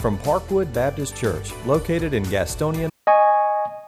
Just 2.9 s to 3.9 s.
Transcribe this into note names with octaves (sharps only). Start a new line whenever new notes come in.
D#5 G#5 C#6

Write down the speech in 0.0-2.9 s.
from Parkwood Baptist Church, located in Gastonia,